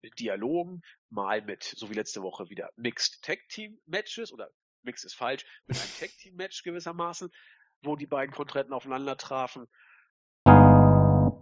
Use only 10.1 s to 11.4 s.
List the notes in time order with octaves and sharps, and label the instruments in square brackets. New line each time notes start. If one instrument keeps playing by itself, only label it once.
[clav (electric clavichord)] G1 G#3 B3 D#4 G#4 F5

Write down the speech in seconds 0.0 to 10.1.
Dialogen, mal mit, so wie letzte Woche wieder, Mixed Tag Team Matches oder Mixed ist falsch, mit einem Tag Team Match gewissermaßen, wo die beiden Kontrahenten aufeinander trafen.